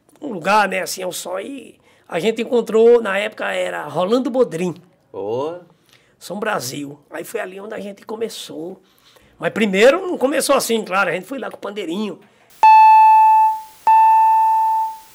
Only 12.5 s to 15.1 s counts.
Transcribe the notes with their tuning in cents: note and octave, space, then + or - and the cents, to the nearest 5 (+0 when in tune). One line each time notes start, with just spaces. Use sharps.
A5 -10
A5 +10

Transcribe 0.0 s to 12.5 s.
um lugar, né, assim, ao sol e a gente encontrou, na época era Rolando Bodrim, Ô, São Brasil. Aí foi ali onde a gente começou. Mas primeiro não começou assim, claro, a gente foi lá com o Pandeirinho.